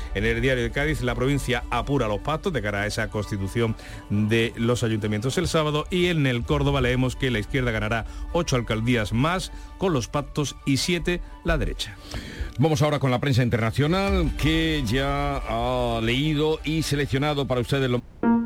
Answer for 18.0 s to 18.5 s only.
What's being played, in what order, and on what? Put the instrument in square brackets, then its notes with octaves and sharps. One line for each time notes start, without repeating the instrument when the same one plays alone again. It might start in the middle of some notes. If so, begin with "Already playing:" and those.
[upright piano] A#3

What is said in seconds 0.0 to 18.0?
En el diario de Cádiz, la provincia apura los pactos de cara a esa constitución de los ayuntamientos el sábado. Y en el Córdoba leemos que la izquierda ganará ocho alcaldías más con los pactos y siete la derecha. Vamos ahora con la prensa internacional que ya ha leído y seleccionado para ustedes lo